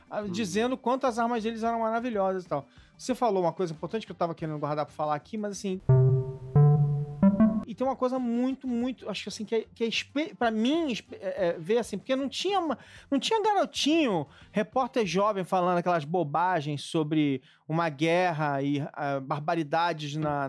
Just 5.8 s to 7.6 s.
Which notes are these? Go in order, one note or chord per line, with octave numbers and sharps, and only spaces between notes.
C3
D3
G3
A3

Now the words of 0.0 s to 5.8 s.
dizendo quantas armas deles eram maravilhosas e tal. Você falou uma coisa importante que eu tava querendo guardar pra falar aqui, mas assim,